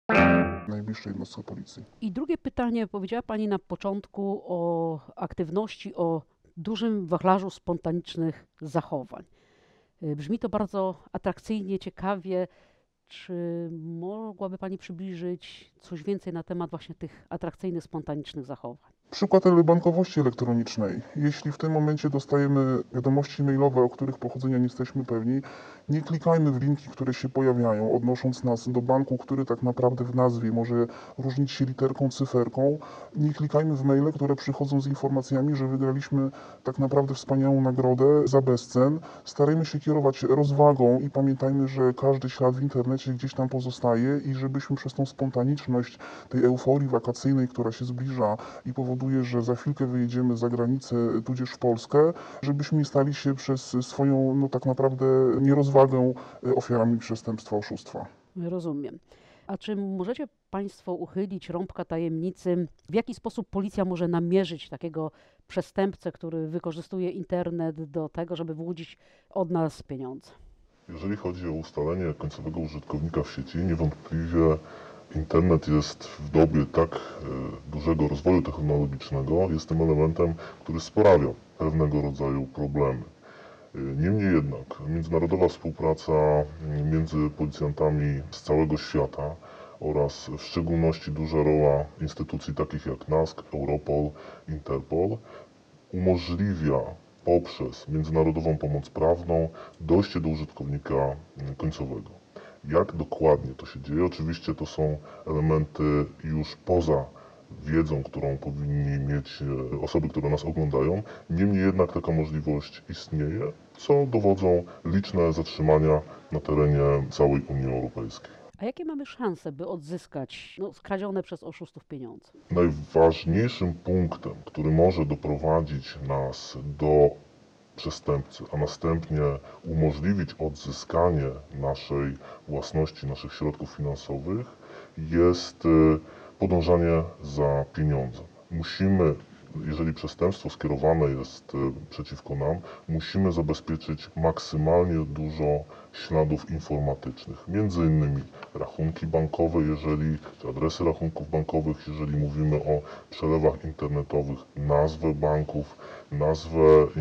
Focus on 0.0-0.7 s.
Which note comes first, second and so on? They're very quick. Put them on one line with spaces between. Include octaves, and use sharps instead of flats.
A3 F3 G3 F2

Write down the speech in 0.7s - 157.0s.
najbliższej jednostce policji. I drugie pytanie, powiedziała Pani na początku o aktywności, o dużym wachlarzu spontanicznych zachowań. Y, brzmi to bardzo atrakcyjnie, ciekawie. Czy mogłaby Pani przybliżyć coś więcej na temat właśnie tych atrakcyjnych, spontanicznych zachowań? Przykład bankowości elektronicznej. Jeśli w tym momencie dostajemy wiadomości mailowe, o których pochodzenia nie jesteśmy pewni, nie klikajmy w linki, które się pojawiają, odnosząc nas do banku, który tak naprawdę w nazwie może różnić się literką, cyferką. Nie klikajmy w maile, które przychodzą z informacjami, że wygraliśmy tak naprawdę wspaniałą nagrodę za bezcen. Starajmy się kierować rozwagą i pamiętajmy, że każdy ślad w internecie gdzieś tam pozostaje i żebyśmy przez tą spontaniczność tej euforii wakacyjnej, która się zbliża i powoduje powoduje, że za chwilkę wyjedziemy za granicę, tudzież w Polskę, żebyśmy stali się przez swoją, no tak naprawdę, nierozwagę e, ofiarami przestępstwa, oszustwa. Rozumiem. A czy możecie Państwo uchylić rąbka tajemnicy, w jaki sposób policja może namierzyć takiego przestępcę, który wykorzystuje internet do tego, żeby wyłudzić od nas pieniądze? Jeżeli chodzi o ustalenie końcowego użytkownika w sieci, niewątpliwie Internet jest w dobie tak e, dużego rozwoju technologicznego, jest tym elementem, który sprawia pewnego rodzaju problemy. E, niemniej jednak międzynarodowa współpraca między policjantami z całego świata oraz w szczególności duża rola instytucji takich jak NASK, Europol, Interpol umożliwia poprzez międzynarodową pomoc prawną dojście do użytkownika końcowego. Jak dokładnie to się dzieje? Oczywiście to są elementy już poza wiedzą, którą powinni mieć e, osoby, które nas oglądają. Niemniej jednak taka możliwość istnieje, co dowodzą liczne zatrzymania na terenie całej Unii Europejskiej. A jakie mamy szanse, by odzyskać no, skradzione przez oszustów pieniądze? Najważniejszym punktem, który może doprowadzić nas do przestępcy, a następnie umożliwić odzyskanie naszej własności, naszych środków finansowych, jest e, podążanie za pieniądzem. Musimy jeżeli przestępstwo skierowane jest e, przeciwko nam, musimy zabezpieczyć maksymalnie dużo śladów informatycznych, między innymi rachunki bankowe, jeżeli, czy adresy rachunków bankowych, jeżeli mówimy o przelewach internetowych, nazwę banków, nazwę